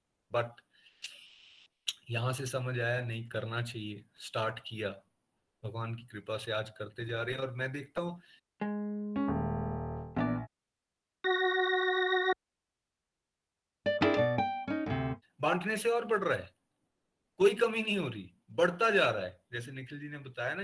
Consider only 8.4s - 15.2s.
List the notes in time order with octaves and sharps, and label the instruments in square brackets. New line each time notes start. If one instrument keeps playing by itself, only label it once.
[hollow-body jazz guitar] G#3
[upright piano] C#4
D#1
[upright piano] A#1 [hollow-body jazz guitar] E2 B3 D5
[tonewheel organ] F#4 A#6
[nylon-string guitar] D5
B3 C4 D4 E4 G#4 A#4
B2 D5
G5
C#4 D#4
D2 C3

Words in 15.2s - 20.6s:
बांटने से और बढ़ रहा है। कोई कमी नहीं हो रही। बढ़ता जा रहा है। जैसे निखिल जी ने बताया ना